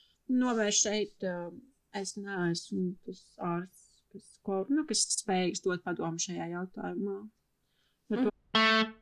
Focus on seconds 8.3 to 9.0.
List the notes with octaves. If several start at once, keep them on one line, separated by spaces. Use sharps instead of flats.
A3